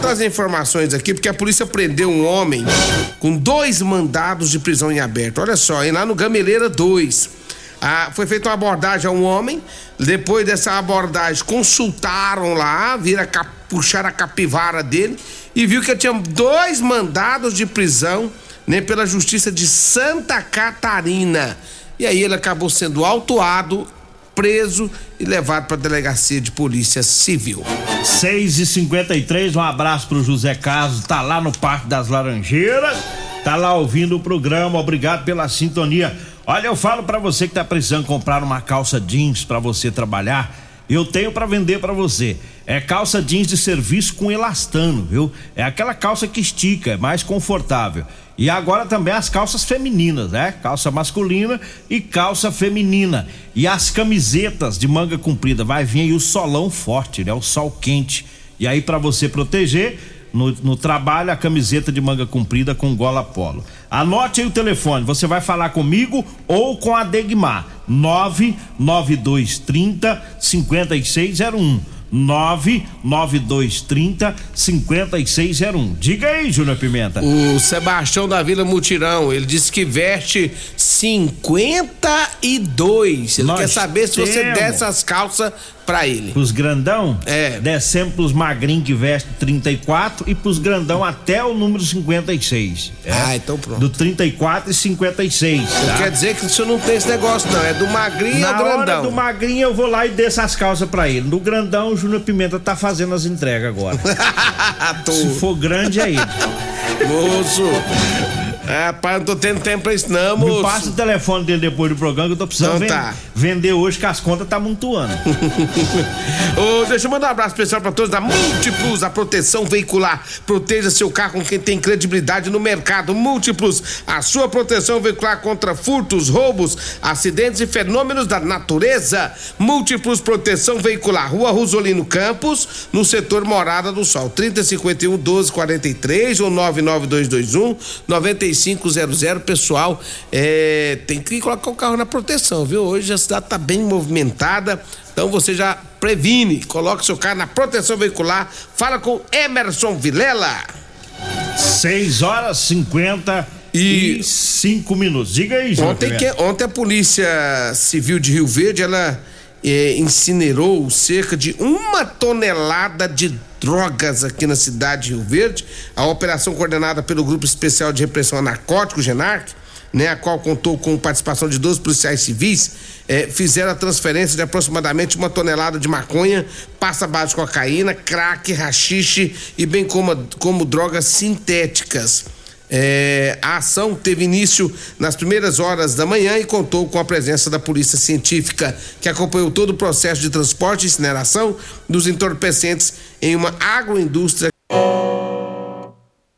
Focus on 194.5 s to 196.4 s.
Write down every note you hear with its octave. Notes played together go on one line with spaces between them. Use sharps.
G2 B2 F#3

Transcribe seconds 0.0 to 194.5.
trazer informações aqui, porque a polícia prendeu um homem com dois mandados de prisão em aberto. Olha só, hein, lá no Gameleira 2. Foi feita uma abordagem a um homem. Depois dessa abordagem, consultaram lá, viram cap- puxaram a capivara dele e viu que tinha dois mandados de prisão né, pela Justiça de Santa Catarina. E aí ele acabou sendo autuado, preso e levado para a delegacia de polícia civil. 6 e 53 um abraço pro José Carlos, tá lá no Parque das Laranjeiras, tá lá ouvindo o programa, obrigado pela sintonia. Olha, eu falo pra você que tá precisando comprar uma calça jeans pra você trabalhar, eu tenho pra vender pra você. É calça jeans de serviço com elastano, viu? É aquela calça que estica, é mais confortável. E agora também as calças femininas, né? Calça masculina e calça feminina. E as camisetas de manga comprida, vai vir aí o solão forte, né? O sol quente. E aí para você proteger no, no trabalho a camiseta de manga comprida com gola polo. Anote aí o telefone, você vai falar comigo ou com a Degmar. 99230 5601. 99230 5601. Diga aí, Júnior Pimenta. O Sebastião da Vila Mutirão, ele disse que veste 52. Ele Nós quer saber se você desse as calças pra ele. Pros grandão? É. Descemos pros magrinhos que vestem 34 e pros grandão até o número 56. É. Ah, então pronto. Do 34 e 56. Então Tá? Quer dizer que o senhor não tem esse negócio, não. É do magrinho Na ao hora grandão. do magrinho eu vou lá e desço as calças pra ele. Do grandão, o Júnior Pimenta tá fazendo as entregas agora. Se for grande, é ele. Moço. É, pai, não tô tendo tempo pra isso, não, moço. Me passa o telefone dele depois do programa que eu tô precisando Então tá. vender hoje que as contas tá montuando. Ô, deixa eu mandar um abraço especial pra todos da Múltiplos, a proteção veicular. Proteja seu carro com quem tem credibilidade no mercado. Múltiplos, a sua proteção veicular contra furtos, roubos, acidentes e fenômenos da natureza. Múltiplos Proteção Veicular, Rua Rosolino Campos, no setor Morada do Sol. 3051 1243 ou 99221 9500. Pessoal, é, tem que colocar o carro na proteção, viu? Hoje a cidade tá bem movimentada. Então você já previne, coloque seu carro na proteção veicular. Fala com Emerson Vilela. 6 horas 50 e 5 minutos. Diga aí, Júnior Ontem, que- ontem a Polícia Civil de Rio Verde, ela eh, incinerou cerca de uma tonelada de drogas aqui na cidade de Rio Verde. A operação coordenada pelo Grupo Especial de Repressão a Narcóticos, GENARC, né, a qual contou com participação de 12 policiais civis, eh, fizeram a transferência de aproximadamente uma tonelada de maconha, pasta base de cocaína, crack, rachixe e bem como, como drogas sintéticas. É, a ação teve início nas primeiras horas da manhã e contou com a presença da Polícia Científica, que acompanhou todo o processo de transporte e incineração dos entorpecentes em uma agroindústria